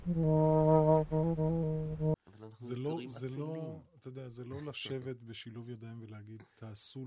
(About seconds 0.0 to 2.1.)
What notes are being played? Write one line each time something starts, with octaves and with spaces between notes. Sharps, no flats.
F3
E3
D#3
D#3
E3
D#3
E3
D#3
D#3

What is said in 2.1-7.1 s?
אבל אנחנו זה לא, זה לא, אתה יודע, זה לא לשבת בשילוב ידיים ולהגיד, תעשו